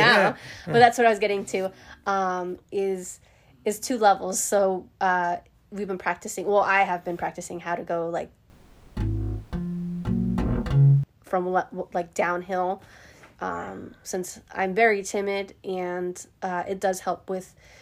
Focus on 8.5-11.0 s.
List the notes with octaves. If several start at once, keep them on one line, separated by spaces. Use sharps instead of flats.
G#1 E4
F3
A#1 F#3
E1 A#1
C#3 E3